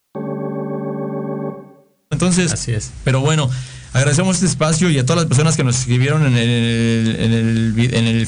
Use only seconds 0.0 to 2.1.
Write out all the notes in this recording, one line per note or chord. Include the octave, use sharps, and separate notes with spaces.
D3 G3 A3 C#4 G4 C#5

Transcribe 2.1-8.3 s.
Entonces, Así es. pero bueno, agradecemos este espacio y a todas las personas que nos escribieron en el, en el